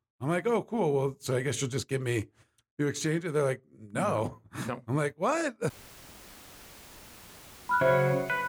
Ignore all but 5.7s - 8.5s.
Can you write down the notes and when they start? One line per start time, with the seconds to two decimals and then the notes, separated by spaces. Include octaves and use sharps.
7.69 B5 F6 F#6
7.81 C#3 F#3 C5 C#5 E5
8.30 B4 F#6